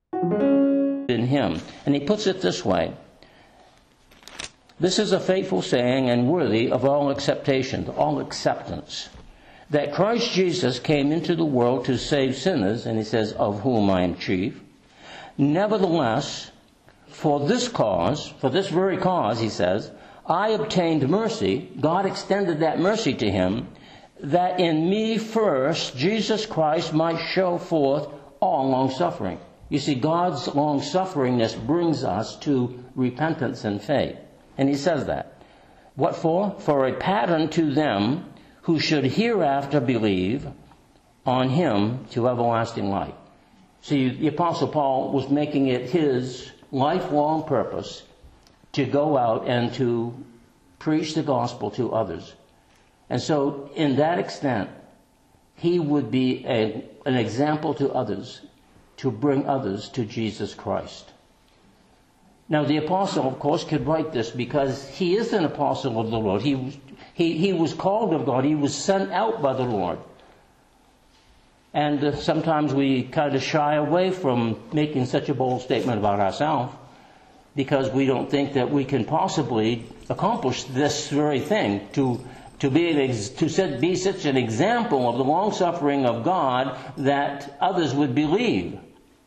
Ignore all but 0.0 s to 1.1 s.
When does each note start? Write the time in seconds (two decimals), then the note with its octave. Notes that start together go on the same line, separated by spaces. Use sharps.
0.13 F#4
0.22 F3
0.31 G#3
0.40 C#4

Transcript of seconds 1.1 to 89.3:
in him. And he puts it this way. This is a faithful saying and worthy of all acceptation, all acceptance. That Christ Jesus came into the world to save sinners, and he says, of whom I am chief. Nevertheless, for this cause, for this very cause, he says, I obtained mercy. God extended that mercy to him, that in me first Jesus Christ might show forth all long suffering. You see, God's long sufferingness brings us to repentance and faith. And he says that. What for? For a pattern to them who should hereafter believe on him to everlasting life. See, the Apostle Paul was making it his lifelong purpose to go out and to preach the gospel to others. And so, in that extent, he would be a, an example to others to bring others to Jesus Christ. Now, the apostle, of course, could write this because he is an apostle of the Lord. He, he, he was called of God. He was sent out by the Lord. And uh, sometimes we kind of shy away from making such a bold statement about ourselves because we don't think that we can possibly accomplish this very thing to to be to be such an example of the long suffering of God that others would believe.